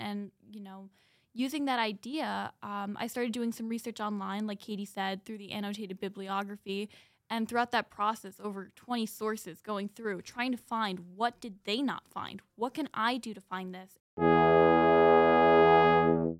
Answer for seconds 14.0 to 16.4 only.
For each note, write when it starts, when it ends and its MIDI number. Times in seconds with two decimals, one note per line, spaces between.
14.20 16.28 40
14.20 16.28 68